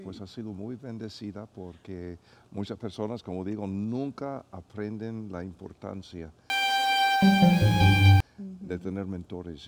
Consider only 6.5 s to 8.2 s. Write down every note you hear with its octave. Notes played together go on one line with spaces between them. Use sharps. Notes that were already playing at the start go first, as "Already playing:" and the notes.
Already playing: G5
G3 G5
F3
G#5
G#2
G2 G5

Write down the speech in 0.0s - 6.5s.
Pues has sido muy bendecida porque muchas personas, como digo, nunca aprenden la importancia